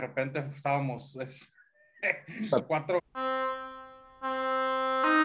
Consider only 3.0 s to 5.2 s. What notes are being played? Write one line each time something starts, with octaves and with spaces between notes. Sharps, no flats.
C4
C4
D#4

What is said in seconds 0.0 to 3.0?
repente estábamos cuatro